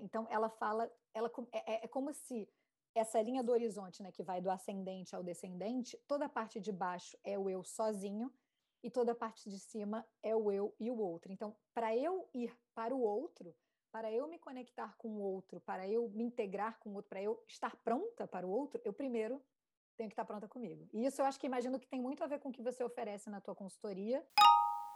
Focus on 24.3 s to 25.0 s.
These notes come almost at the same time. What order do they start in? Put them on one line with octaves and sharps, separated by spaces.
G#5 D#6 A#5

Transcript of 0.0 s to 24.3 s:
Então, ela fala, ela é, é, é como se essa linha do horizonte, né, que vai do ascendente ao descendente, toda a parte de baixo é o eu sozinho e toda a parte de cima é o eu e o outro. Então, para eu ir para o outro, para eu me conectar com o outro, para eu me integrar com o outro, para eu estar pronta para o outro, eu primeiro tenho que estar pronta comigo. E isso eu acho que imagino que tem muito a ver com o que você oferece na tua consultoria.